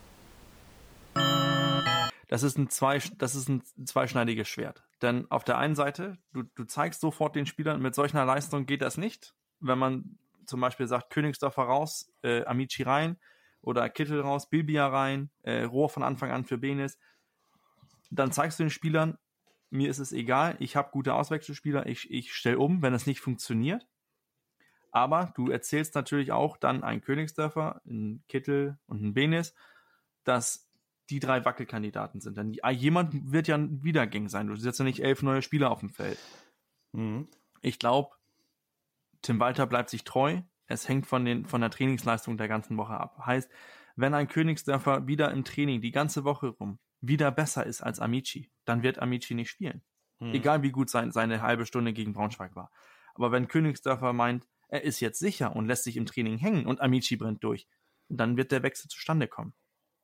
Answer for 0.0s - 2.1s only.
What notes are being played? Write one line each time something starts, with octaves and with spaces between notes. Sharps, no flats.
C#3 E3 E6 A6 G7
B2 E5 G#5 B6 D#7 G7